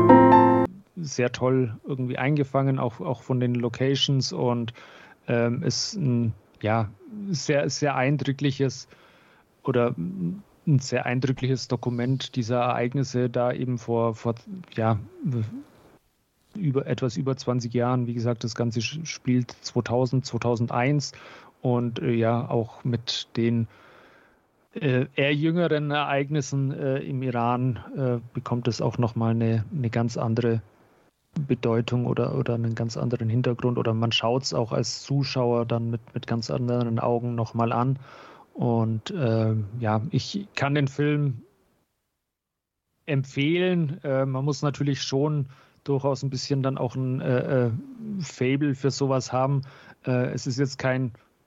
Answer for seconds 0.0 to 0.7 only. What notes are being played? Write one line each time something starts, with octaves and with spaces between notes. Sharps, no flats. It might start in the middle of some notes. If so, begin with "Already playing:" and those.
Already playing: A2 F3 C6
C4 A#5
A5